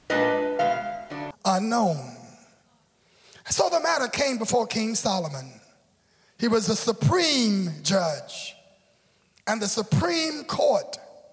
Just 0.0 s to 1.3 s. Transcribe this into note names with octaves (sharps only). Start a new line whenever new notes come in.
A#2 G#3 D4 B4 D#5
B2 G#3 F5
D3 F#3 D4